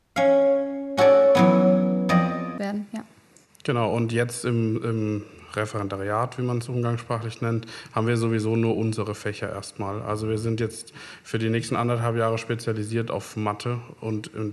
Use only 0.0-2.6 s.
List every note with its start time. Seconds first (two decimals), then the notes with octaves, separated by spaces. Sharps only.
0.16 C#4 F5
0.97 C#4 F#4 A4 C#5 D5
1.35 E3 F#3 B3
2.09 F2 D5 D#5